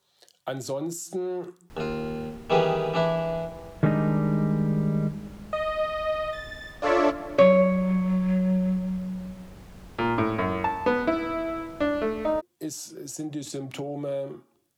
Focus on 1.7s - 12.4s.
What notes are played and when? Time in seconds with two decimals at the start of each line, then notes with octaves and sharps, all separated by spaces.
1.77 D#2 F4
2.50 D#3 E3 G3 B3 G4 G#4
2.94 E3 D4 E4
3.83 D#3 G3 G#3 D4 D#4
5.53 D#5
6.33 A6
6.82 D4 F4 A4 C#5 D5 E5
7.38 F#3 C#5
9.99 A#2
10.18 A2
10.38 F#2
10.64 A5
10.86 B3
11.07 E4
11.80 D4
12.02 A3
12.25 D#4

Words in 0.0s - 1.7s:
ansonsten